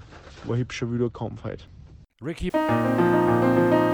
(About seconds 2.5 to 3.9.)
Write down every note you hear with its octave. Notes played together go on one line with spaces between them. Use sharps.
D#4
A#2
C4
F3
D#4
A#2
C4
F3
D#4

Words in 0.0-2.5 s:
war hübscher wieder Kampf heute. Ricky